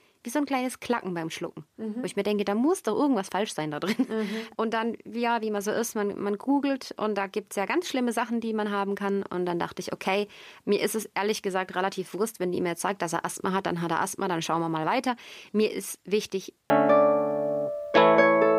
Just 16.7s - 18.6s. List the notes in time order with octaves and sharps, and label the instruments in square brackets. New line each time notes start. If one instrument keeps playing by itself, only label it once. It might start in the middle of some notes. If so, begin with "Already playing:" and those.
Already playing: [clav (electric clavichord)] D3 A3 C#4 [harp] E5
[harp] D5
[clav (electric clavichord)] E3 A3 E4 [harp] C#5
[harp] C#5
A4